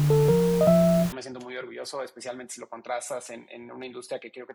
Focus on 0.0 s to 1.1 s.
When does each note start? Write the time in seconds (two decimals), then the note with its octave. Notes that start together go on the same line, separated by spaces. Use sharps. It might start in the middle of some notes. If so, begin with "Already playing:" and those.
Already playing: D3
0.10 A4
0.28 F3 A#4
0.61 D#5
0.67 F3 E5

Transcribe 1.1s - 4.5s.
me siento muy orgulloso, especialmente si lo contrastas en, en una industria que creo que